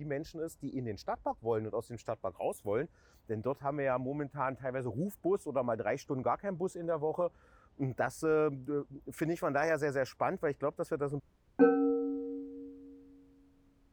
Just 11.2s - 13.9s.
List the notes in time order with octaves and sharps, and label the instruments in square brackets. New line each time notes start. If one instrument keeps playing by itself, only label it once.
[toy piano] C#4 A#4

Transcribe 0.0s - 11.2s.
Menschen ist, die in den Stadtpark wollen und aus dem Stadtpark raus wollen. Denn dort haben wir ja momentan teilweise Rufbus oder mal drei Stunden gar keinen Bus in der Woche. Und das äh, finde ich von daher sehr, sehr spannend, weil ich glaube, dass wir da so ein